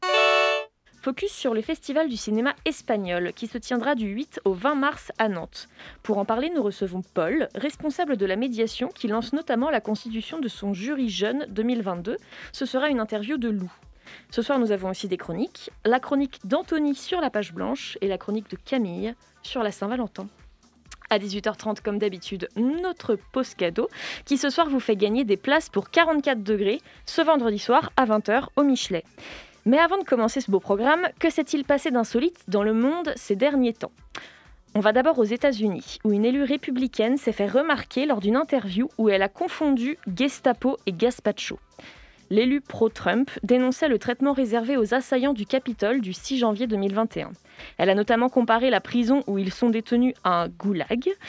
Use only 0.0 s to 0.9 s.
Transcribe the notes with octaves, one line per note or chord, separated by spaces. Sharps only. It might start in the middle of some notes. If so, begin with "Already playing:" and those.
F#4 A4 D5 E5